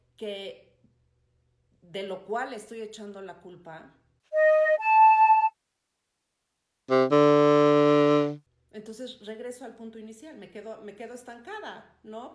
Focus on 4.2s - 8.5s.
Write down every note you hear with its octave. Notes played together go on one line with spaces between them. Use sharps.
D#5
A5
C3
D3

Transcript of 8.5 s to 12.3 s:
entonces regreso al punto inicial, me quedo, me quedo estancada, ¿no?